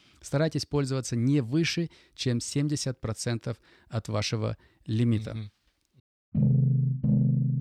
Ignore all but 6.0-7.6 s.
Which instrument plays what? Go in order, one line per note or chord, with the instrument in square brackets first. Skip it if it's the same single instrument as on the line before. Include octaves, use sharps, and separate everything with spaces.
[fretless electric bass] C3 D#3 G#3 B3
C3 D#3 G#3 B3